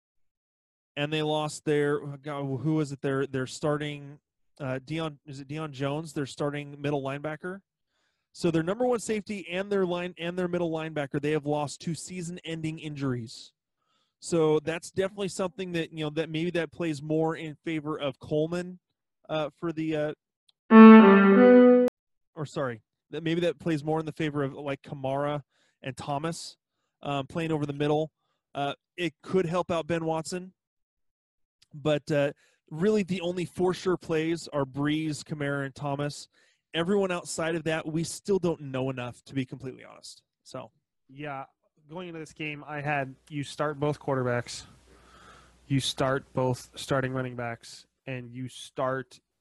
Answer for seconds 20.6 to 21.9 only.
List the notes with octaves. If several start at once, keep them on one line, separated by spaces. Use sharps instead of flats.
A3
G3
B3